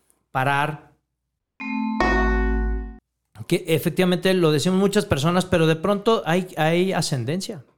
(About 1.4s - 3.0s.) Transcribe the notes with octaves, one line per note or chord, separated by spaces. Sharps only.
A3 C4
G#1 F#4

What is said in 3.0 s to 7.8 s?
que efectivamente lo decimos muchas personas, pero de pronto hay, hay ascendencia.